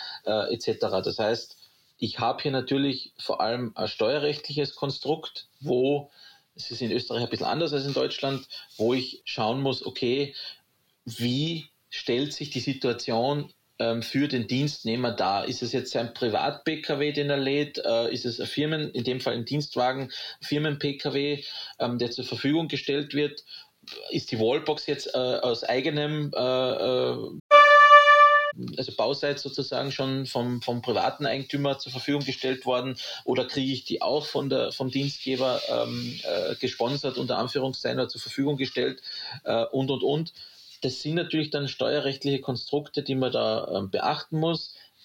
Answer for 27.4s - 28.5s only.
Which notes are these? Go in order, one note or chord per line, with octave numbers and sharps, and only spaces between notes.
D5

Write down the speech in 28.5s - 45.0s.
also Bauseite sozusagen schon vom, vom privaten Eigentümer zur Verfügung gestellt worden oder kriege ich die auch von der, vom Dienstgeber ähm, äh, gesponsert, unter Anführungszeichen, oder zur Verfügung gestellt äh, und, und, und das sind natürlich dann steuerrechtliche Konstrukte, die man da äh, beachten muss.